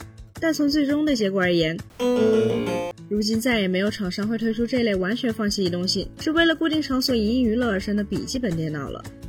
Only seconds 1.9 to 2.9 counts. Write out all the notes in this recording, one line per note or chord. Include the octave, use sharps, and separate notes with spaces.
B3
A2
A#2
A#1
F3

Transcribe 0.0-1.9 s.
但从最终的结果而言，